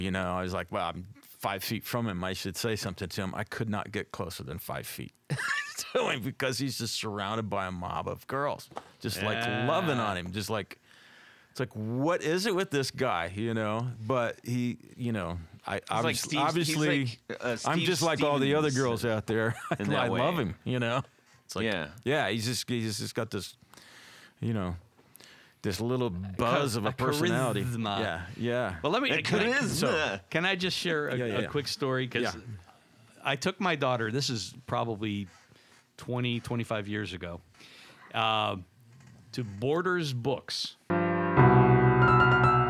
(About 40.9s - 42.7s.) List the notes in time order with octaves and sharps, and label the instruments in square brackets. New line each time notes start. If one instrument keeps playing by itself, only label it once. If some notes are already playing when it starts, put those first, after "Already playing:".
Already playing: [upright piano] G2 F3
C2 B2
F6
E6
F6
F6
E6